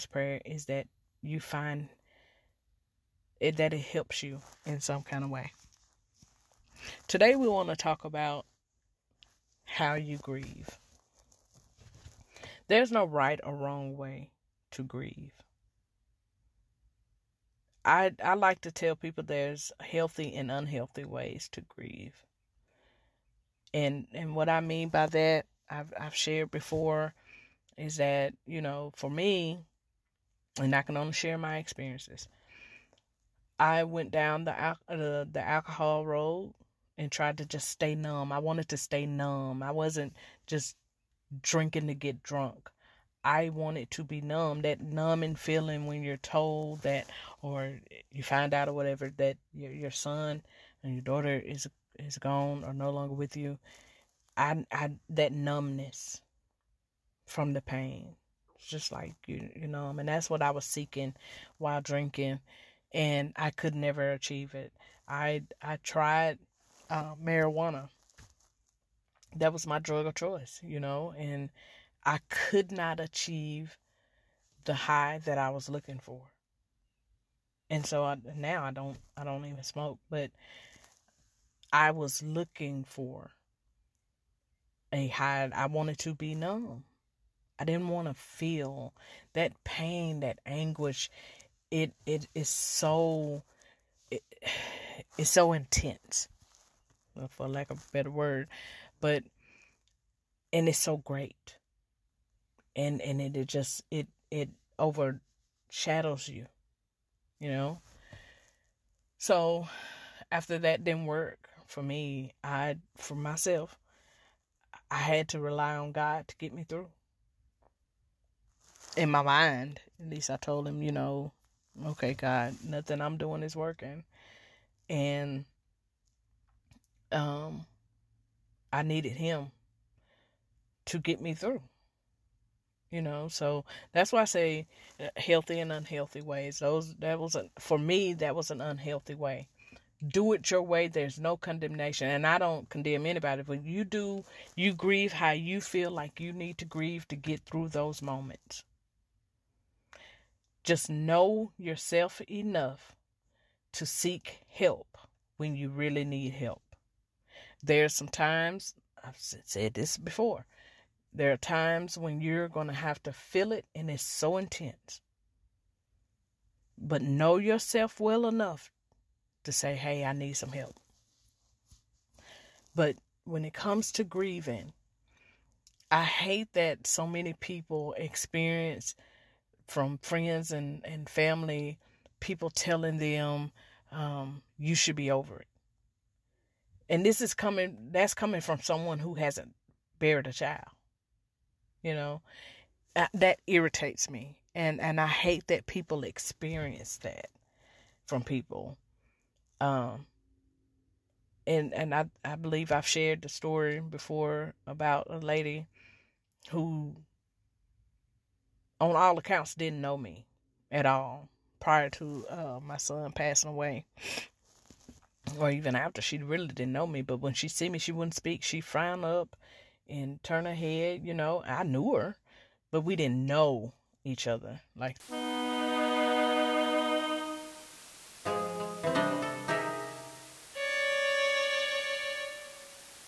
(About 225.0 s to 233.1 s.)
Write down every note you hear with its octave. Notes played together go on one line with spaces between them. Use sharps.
B3 D#4
F3 G#3 G#4
G#3
E3 C4
C3 G3 D4 D#5
A4
D#4 G4 G#4 A#4 E5
C#5 D5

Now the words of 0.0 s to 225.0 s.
prayer is that you find it, that it helps you in some kind of way. Today we want to talk about how you grieve. There's no right or wrong way to grieve. I I like to tell people there's healthy and unhealthy ways to grieve. And and what I mean by that, I've I've shared before, is that you know for me, and I can only share my experiences. I went down the uh, the alcohol road and tried to just stay numb. I wanted to stay numb. I wasn't just drinking to get drunk. I wanted to be numb. That numbing feeling when you're told that, or you find out or whatever that your your son and your daughter is is gone or no longer with you. I I that numbness from the pain, it's just like you you know, and that's what I was seeking while drinking, and I could never achieve it. I I tried uh, marijuana. That was my drug of choice, you know, and I could not achieve the high that I was looking for. And so I, now I don't I don't even smoke, but I was looking for a high. I wanted to be numb. I didn't want to feel that pain, that anguish. It it is so it, it's so intense, for lack of a better word, but and it's so great. And and it, it just it it overshadows you you know? So after that didn't work for me i for myself i had to rely on god to get me through. In my mind at least i told him you know okay god nothing i'm doing is working. And um i needed him to get me through you know? So that's why i say uh, healthy and unhealthy ways. Those that was a, for me that was an unhealthy way. Do it your way. There's no condemnation. And i don't condemn anybody but you do you grieve how you feel like you need to grieve to get through those moments just know yourself enough to seek help when you really need help there's some times i've said this before there are times when you're going to have to feel it and it's so intense. But know yourself well enough to say, hey, I need some help. But when it comes to grieving, I hate that so many people experience from friends and, and family, people telling them, um, you should be over it. And this is coming, that's coming from someone who hasn't buried a child you know? That irritates me. And and i hate that people experience that from people. Um and and i i believe i've shared the story before about a lady who on all accounts didn't know me at all prior to uh, my son passing away or even after she really didn't know me but when she see me she wouldn't speak she frown up and turn her head, you know. I knew her, but we didn't know each other like